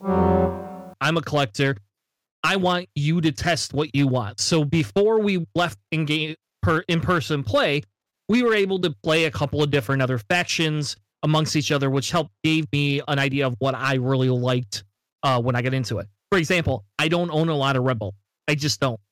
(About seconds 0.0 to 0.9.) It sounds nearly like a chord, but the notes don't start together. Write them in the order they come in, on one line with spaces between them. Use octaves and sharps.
G3 F#3 F2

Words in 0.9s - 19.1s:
I'm a collector. I want you to test what you want. So before we left in game per in person play, we were able to play a couple of different other factions amongst each other, which helped gave me an idea of what I really liked uh, when I got into it. For example, I don't own a lot of Rebel. I just don't.